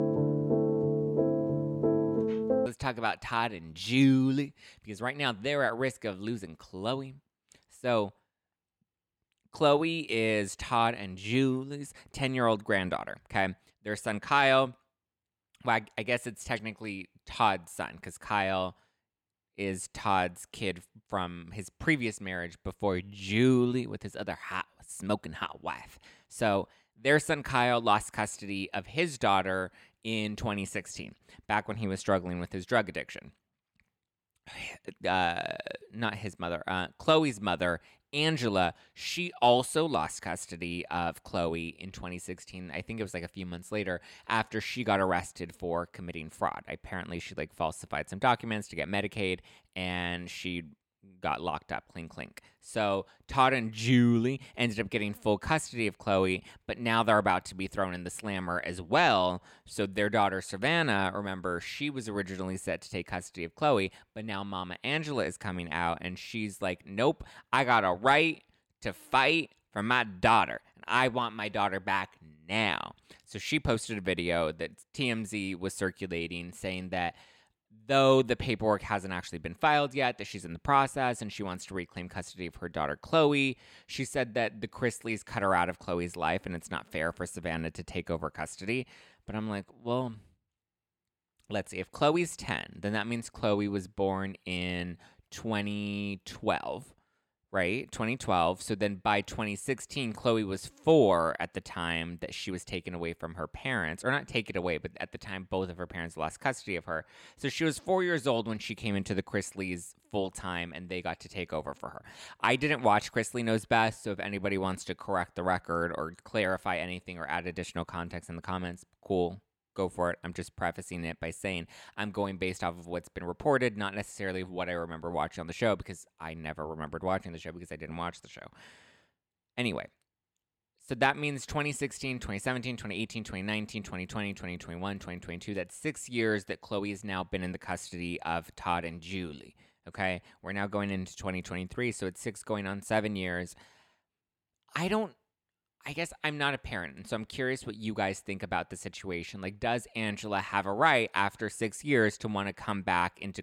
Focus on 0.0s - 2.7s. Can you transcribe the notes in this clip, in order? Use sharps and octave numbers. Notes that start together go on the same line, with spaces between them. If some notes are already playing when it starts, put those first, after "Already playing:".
Already playing: D3 A3 C4 E4 A4
D3
A3 C4 E4 A4
D3
A3 C4 E4 A4
D3
A3 C4 E4 A4
A3
C4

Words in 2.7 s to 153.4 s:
Let's talk about Todd and Julie because right now they're at risk of losing Chloe. So, Chloe is Todd and Julie's 10 year old granddaughter. Okay, their son Kyle. Well, I guess it's technically Todd's son because Kyle is Todd's kid from his previous marriage before Julie with his other hot, smoking hot wife. So their son Kyle lost custody of his daughter in 2016, back when he was struggling with his drug addiction. Uh, not his mother, uh, Chloe's mother Angela, she also lost custody of Chloe in 2016. I think it was like a few months later after she got arrested for committing fraud. Apparently, she like falsified some documents to get Medicaid and she got locked up clink, clink. So Todd and Julie ended up getting full custody of Chloe, but now they're about to be thrown in the slammer as well. So their daughter Savannah, remember, she was originally set to take custody of Chloe, but now Mama Angela is coming out and she's like, Nope, I got a right to fight for my daughter. And I want my daughter back now. So she posted a video that TMZ was circulating saying that though the paperwork hasn't actually been filed yet, that she's in the process and she wants to reclaim custody of her daughter Chloe. She said that the Chrisleys cut her out of Chloe's life and it's not fair for Savannah to take over custody. But I'm like, well, let's see. If Chloe's 10, then that means Chloe was born in 2012 right? 2012. So then by 2016, Chloe was four at the time that she was taken away from her parents, or not taken away, but at the time both of her parents lost custody of her. So she was four years old when she came into the Chrisleys full time and they got to take over for her. I didn't watch Chrisley Knows Best, so if anybody wants to correct the record or clarify anything or add additional context in the comments, cool go for it. I'm just prefacing it by saying I'm going based off of what's been reported, not necessarily what I remember watching on the show because I never remembered watching the show because I didn't watch the show. Anyway, so that means 2016, 2017, 2018, 2019, 2020, 2021, 2022. That's six years that Chloe has now been in the custody of Todd and Julie. Okay. We're now going into 2023. So it's six going on seven years. I don't I guess I'm not a parent, and so I'm curious what you guys think about the situation. Like, does Angela have a right after six years to want to come back into